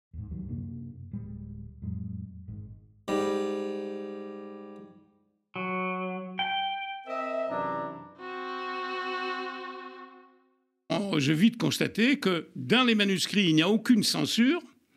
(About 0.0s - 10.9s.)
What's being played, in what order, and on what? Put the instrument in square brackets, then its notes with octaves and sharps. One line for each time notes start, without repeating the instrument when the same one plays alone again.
[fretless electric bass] D#2 G#2
C#2 G2 D#3 F#3
F#2 C3 A#3 D4
D1 G3 G#3
F2 A2 F#3 G#3
G#1 G#2 G#3
[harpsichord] G#2 G3
[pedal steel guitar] F#3
G5
[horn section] C4 A#4 D#5 E5
F#2 C3 E3 D4 E4 A#5
[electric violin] C4 F#4